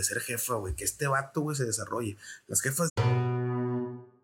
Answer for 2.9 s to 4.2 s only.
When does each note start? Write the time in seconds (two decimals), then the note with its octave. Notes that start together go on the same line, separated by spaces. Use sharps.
2.97 B2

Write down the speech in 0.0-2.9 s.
ser jefa, güey. Que este vato, güey, se desarrolle. Las jefas